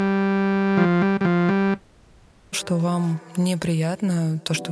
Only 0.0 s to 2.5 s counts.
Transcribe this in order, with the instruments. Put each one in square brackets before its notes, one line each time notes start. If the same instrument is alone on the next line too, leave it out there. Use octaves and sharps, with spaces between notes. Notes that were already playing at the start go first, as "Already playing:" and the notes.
Already playing: [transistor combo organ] G3
F3
G3
G3
F3
G3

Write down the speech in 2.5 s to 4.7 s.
что вам неприятно, то, что